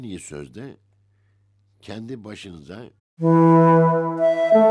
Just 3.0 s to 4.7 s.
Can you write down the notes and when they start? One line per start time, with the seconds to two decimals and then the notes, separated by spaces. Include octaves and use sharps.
3.19 E3
4.19 E5
4.54 A3